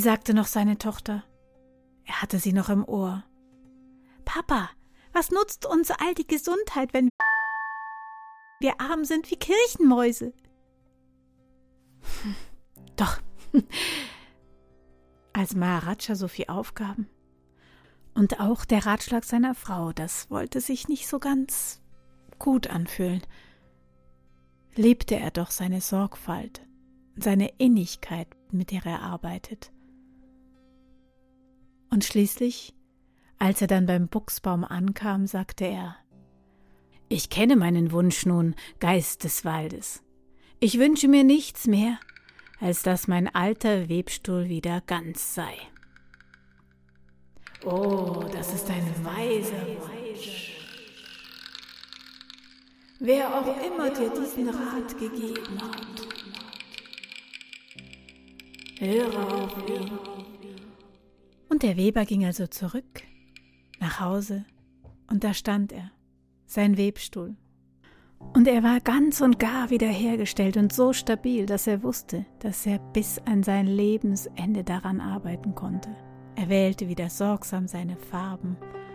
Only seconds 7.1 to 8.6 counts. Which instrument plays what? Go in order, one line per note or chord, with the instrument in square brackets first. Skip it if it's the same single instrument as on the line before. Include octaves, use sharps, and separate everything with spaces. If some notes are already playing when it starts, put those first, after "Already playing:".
[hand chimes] A5 C#6 A6